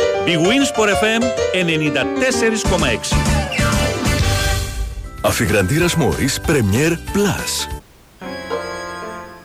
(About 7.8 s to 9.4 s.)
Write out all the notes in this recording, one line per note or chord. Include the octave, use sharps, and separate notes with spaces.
F2 F#3 C4 C#4 E4 G#6
F3 A#4 C5 D5
A3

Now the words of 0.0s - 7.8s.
Η Winsport FM 94,6. Αφιγραντήρας Μόρις Premier Plus.